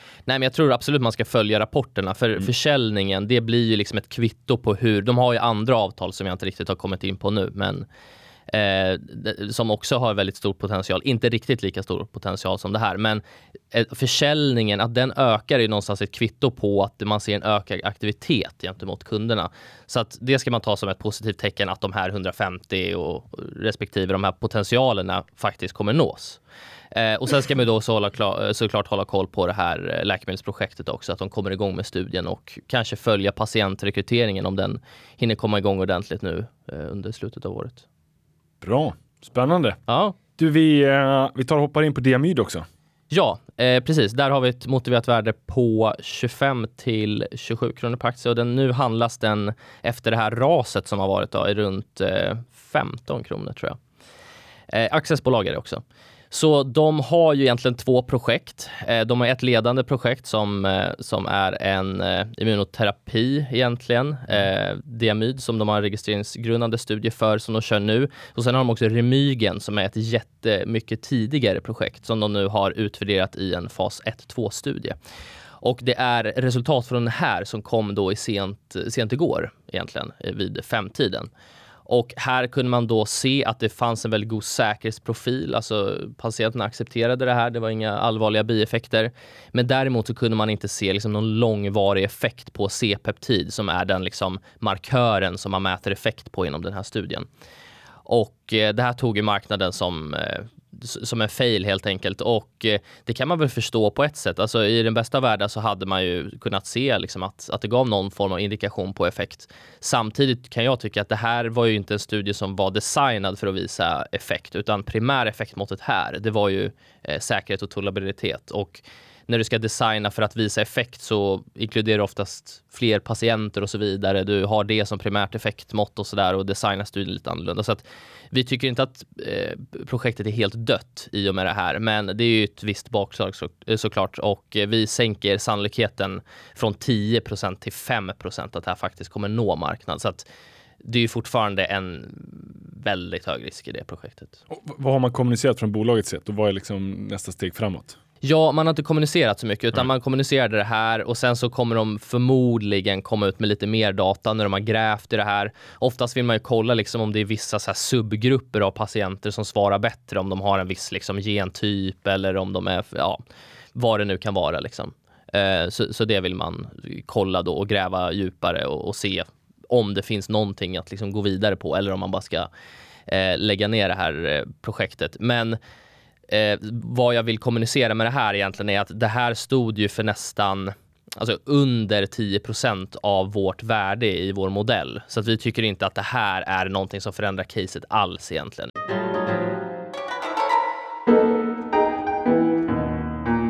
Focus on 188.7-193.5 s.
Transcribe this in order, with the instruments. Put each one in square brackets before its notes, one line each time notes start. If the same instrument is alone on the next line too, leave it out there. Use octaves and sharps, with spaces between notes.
[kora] D#5
F#3 G3 A3 F4
D#4 F4 C#5
F3 F#3 C4 B4
[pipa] G4 C#5
F#4 B4
D#3 F3 A#3 E4
A4 A#4 C5 C#5
A#4 C5 A#5 B5
[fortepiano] A#3 B3 D#4 A4
D#4 G#4 G5 A#5
G5
E3 B3
D#2 B2
A#2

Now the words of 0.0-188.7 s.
Nej men jag tror absolut man ska följa rapporterna för Mm. försäljningen det blir ju liksom ett kvitto på hur, de har ju andra avtal som jag inte riktigt har kommit in på nu men eh, som också har väldigt stor potential, inte riktigt lika stor potential som det här men eh, försäljningen, att den ökar är någonstans ett kvitto på att man ser en ökad aktivitet gentemot kunderna. Så att det ska man ta som ett positivt tecken att de här 150 och respektive de här potentialerna faktiskt kommer nås. Eh, och sen ska man då så hålla klar, eh, såklart hålla koll på det här eh, läkemedelsprojektet också, att de kommer igång med studien och kanske följa patientrekryteringen om den hinner komma igång ordentligt nu eh, under slutet av året. Bra, spännande. Ja, Du, vi, eh, vi tar och hoppar in på diamyd också. Ja, eh, precis. Där har vi ett motiverat värde på 25 till 27 kronor per aktie och den, nu handlas den efter det här raset som har varit då, i runt eh, 15 kronor tror jag. Eh, accessbolag är det också. Så de har ju egentligen två projekt. Eh, de har ett ledande projekt som, eh, som är en eh, immunoterapi egentligen. Eh, Diamyd som de har en registreringsgrundande studie för som de kör nu. Och sen har de också Remygen som är ett jättemycket tidigare projekt som de nu har utvärderat i en fas 1-2-studie. Och det är resultat från den här som kom då i sent, sent igår egentligen vid femtiden. Och här kunde man då se att det fanns en väldigt god säkerhetsprofil, alltså patienterna accepterade det här, det var inga allvarliga bieffekter. Men däremot så kunde man inte se liksom någon långvarig effekt på C-peptid som är den liksom markören som man mäter effekt på inom den här studien. Och eh, det här tog ju marknaden som, eh, som en fail helt enkelt. Och eh, det kan man väl förstå på ett sätt. Alltså i den bästa världen så hade man ju kunnat se liksom att, att det gav någon form av indikation på effekt. Samtidigt kan jag tycka att det här var ju inte en studie som var designad för att visa effekt, utan primär effektmåttet här, det var ju eh, säkerhet och tolerabilitet. Och när du ska designa för att visa effekt så inkluderar det oftast fler patienter och så vidare. Du har det som primärt effektmått och sådär och designar studien lite annorlunda. Så att vi tycker inte att eh, projektet är helt dött i och med det här, men det är ju ett visst bakslag så, eh, såklart och eh, vi sänker sannolikheten från 10% till 5% att det här faktiskt kommer nå marknad. Så att det är ju fortfarande en väldigt hög risk i det projektet. Och vad har man kommunicerat från bolagets sätt och vad är liksom nästa steg framåt? Ja, man har inte kommunicerat så mycket utan man kommunicerade det här och sen så kommer de förmodligen komma ut med lite mer data när de har grävt i det här. Oftast vill man ju kolla liksom om det är vissa så subgrupper av patienter som svarar bättre, om de har en viss liksom gentyp eller om de är, ja, vad det nu kan vara liksom. Eh, så, så det vill man kolla då och gräva djupare och, och se om det finns någonting att liksom gå vidare på eller om man bara ska eh, lägga ner det här eh, projektet. Men eh, vad jag vill kommunicera med det här egentligen är att det här stod ju för nästan alltså under 10% av vårt värde i vår modell. Så att vi tycker inte att det här är någonting som förändrar caset alls egentligen,